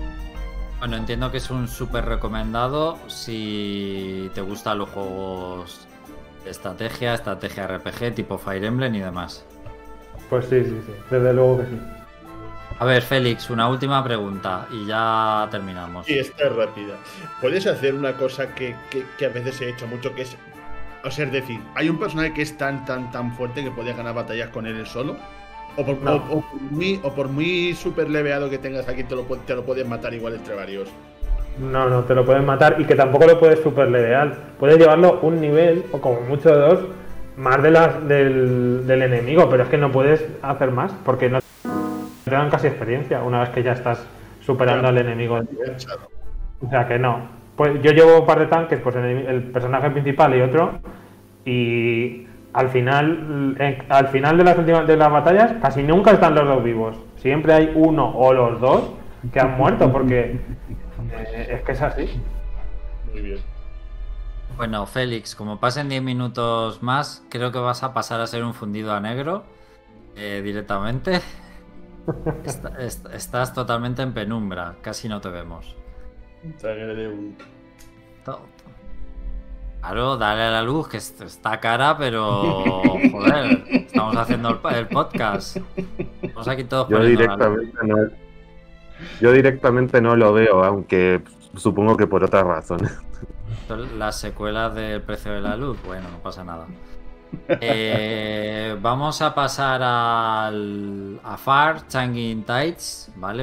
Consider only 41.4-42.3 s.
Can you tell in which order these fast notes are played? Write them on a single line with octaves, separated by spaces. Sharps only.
B3 G#2 G#3 D#3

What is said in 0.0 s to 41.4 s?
Bueno, entiendo que es un súper recomendado si te gustan los juegos de estrategia, estrategia RPG tipo Fire Emblem y demás. Pues sí, sí, sí, desde luego que sí. A ver, Félix, una última pregunta y ya terminamos. Y esta es rápida. Puedes hacer una cosa que, que- que a veces he hecho mucho, que es. O sea, es decir, hay un personaje que es tan, tan, tan fuerte que puedes ganar batallas con él solo. O por, No. o- o por muy, o por muy super leveado que tengas aquí, te lo, te lo puedes matar igual entre varios. No, no, te lo pueden matar y que tampoco lo puedes super leveal. Puedes llevarlo un nivel, o como mucho dos, más de las del, del enemigo, pero es que no puedes hacer más, porque no